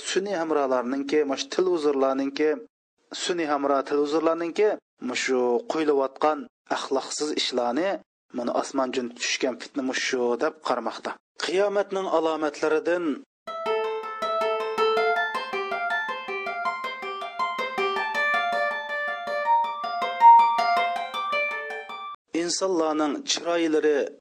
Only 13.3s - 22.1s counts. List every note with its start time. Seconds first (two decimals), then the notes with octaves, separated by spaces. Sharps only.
13.47 E5
13.66 A4
13.84 C5
14.03 A4
14.22 E5
14.41 A4
14.60 C5
14.78 A4
14.97 F5
15.16 A5
15.35 C5
15.53 G4
15.71 F5
15.90 A5
16.08 C5
16.28 G4
16.46 F5
16.65 C6
16.84 C5
17.02 G4
17.21 F5
17.39 C6
17.59 C5
17.78 G4
17.96 A5
18.15 D5
18.34 F5
18.52 D5
18.71 A5
18.89 D5
19.08 F5
19.27 D5
19.45 A#5
19.64 D6
19.84 F5
20.02 C5
20.20 A#5
20.39 D6
20.58 F5
20.77 C5
20.96 G5
21.14 D6
21.32 D5
21.51 A4
21.70 G5
21.89 D6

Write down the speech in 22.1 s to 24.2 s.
insonlarning chiroylari